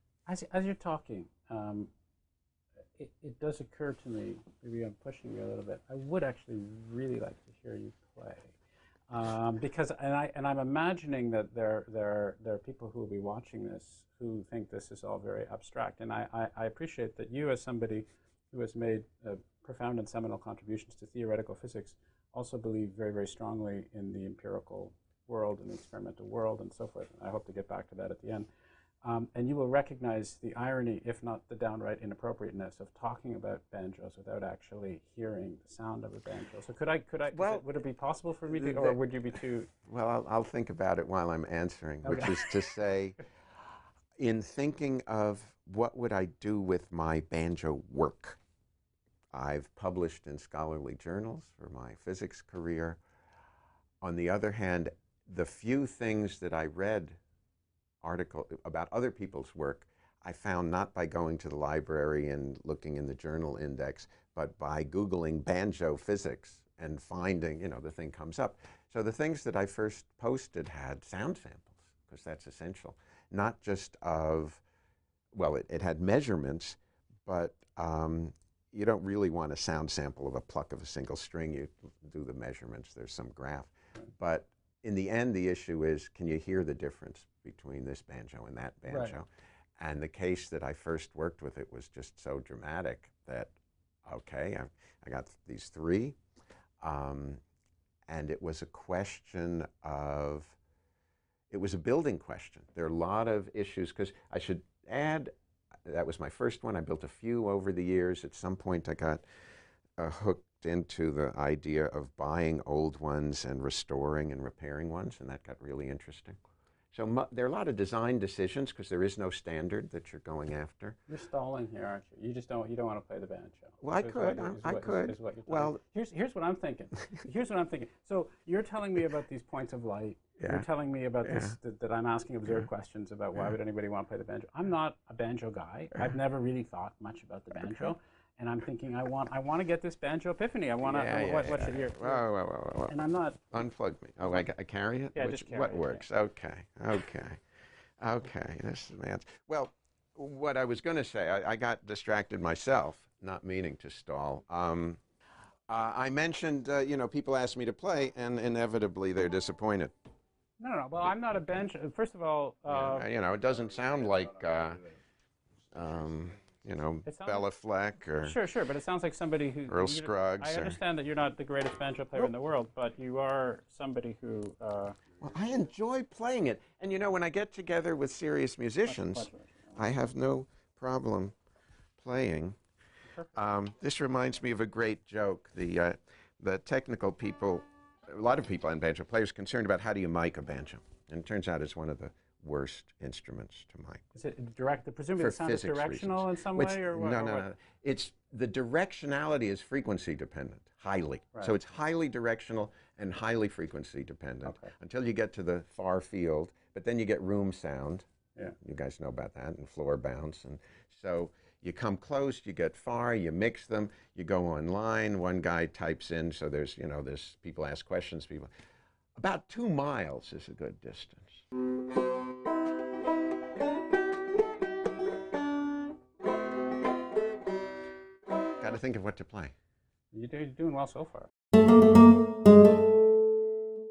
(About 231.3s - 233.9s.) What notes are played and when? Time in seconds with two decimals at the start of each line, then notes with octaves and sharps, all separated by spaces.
231.53 A3
231.68 A#3
231.82 A3
231.95 A#3
232.46 G#3
232.65 A3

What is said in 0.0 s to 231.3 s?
As, as you're talking, um, it, it does occur to me, maybe I'm pushing you a little bit. I would actually really like to hear you play. Um, because and I and I'm imagining that there there are, there are people who will be watching this who think this is all very abstract, and I, I, I appreciate that you, as somebody who has made uh, profound and seminal contributions to theoretical physics, also believe very very strongly in the empirical world and the experimental world and so forth. And I hope to get back to that at the end. Um, and you will recognize the irony, if not the downright inappropriateness, of talking about banjos without actually hearing the sound of a banjo. So, could I? Could I? Well, it, would it be possible for me to, or would you be too? Well, I'll, I'll think about it while I'm answering, which is to say, in thinking of what would I do with my banjo work, I've published in scholarly journals for my physics career. On the other hand, the few things that I read article about other people's work, I found not by going to the library and looking in the journal index, but by Googling banjo physics and finding, you know, the thing comes up. So the things that I first posted had sound samples, because that's essential, not just of, well, it, it had measurements, but um, you don't really want a sound sample of a pluck of a single string. You do the measurements, there's some graph. But in the end, the issue is can you hear the difference between this banjo and that banjo? And the case that I first worked with it was just so dramatic that, okay, I, I got these three. Um, and it was a question of, it was a building question. There are a lot of issues, because I should add, that was my first one. I built a few over the years. At some point, I got uh, hooked into the idea of buying old ones and restoring and repairing ones, and that got really interesting. So mu- there are a lot of design decisions because there is no standard that you're going after. You're stalling here, aren't you? You just don't. You don't want to play the banjo. Well, I could. what- I- is what- is- could. is what Well- here's here's what I'm thinking. here's what I'm thinking. So you're telling me about these points of light. Yeah. You're telling me about this that, that I'm asking absurd questions about why would anybody want to play the banjo. I'm not a banjo guy. I've never really thought much about the banjo, and I'm thinking I want I want to get this banjo epiphany. I want to. Yeah, yeah, what, yeah, should yeah. hear? Whoa, whoa, whoa, whoa, whoa. And I'm not. Unplug me. Oh, I, I carry it? Yeah, Which- just carry What it, yeah. works? Okay, okay, okay. This is man. Well, what I was going to say, I, I got distracted myself, not meaning to stall. Um, uh, I mentioned, uh, you know, people ask me to play, and inevitably they're disappointed. No, no, no. Well, I'm not a banjo. First of all, uh, Uh, you know, it doesn't sound like, uh, um, you know, It sounds- Béla Fleck or. Sure, sure, but it sounds like somebody who. Earl Scruggs I or- understand that you're not the greatest banjo player in the world, but you are somebody who. Uh, Well, I enjoy playing it. And you know, when I get together with serious musicians, much, much, I have no problem playing. Um, this reminds me of a great joke. The, uh, the technical people, a lot of people on banjo players, concerned about how do you mic a banjo. And it turns out it's one of the worst instruments to mic. is it direct? Presumably, For the sound is directional reasons. in some Which- way, or what? no, no, no. It's the directionality is frequency dependent, highly. Right. So it's highly directional and highly frequency dependent Okay. until you get to the far field. But then you get room sound. Yeah. You guys know about that, and floor bounce, and so you come close, you get far, you mix them, you go online. One guy types in, so there's you know, there's people ask questions. People, about two miles is a good distance. To think of what to play. You're doing well so far.